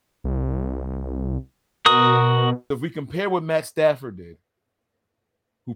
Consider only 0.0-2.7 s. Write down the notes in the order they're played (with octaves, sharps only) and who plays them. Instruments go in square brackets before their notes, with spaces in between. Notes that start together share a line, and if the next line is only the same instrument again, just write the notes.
[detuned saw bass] C2
[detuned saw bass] B2 [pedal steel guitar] F#4 A#4 D#6